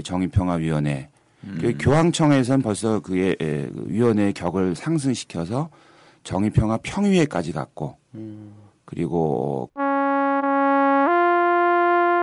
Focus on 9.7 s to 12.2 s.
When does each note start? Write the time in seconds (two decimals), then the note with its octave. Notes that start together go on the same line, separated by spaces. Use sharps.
9.79 C#4
10.43 C#4
11.07 F4